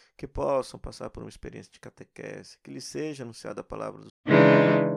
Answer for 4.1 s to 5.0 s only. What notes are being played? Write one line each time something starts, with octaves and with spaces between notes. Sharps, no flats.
C#3 E3 G#3 D4 D#4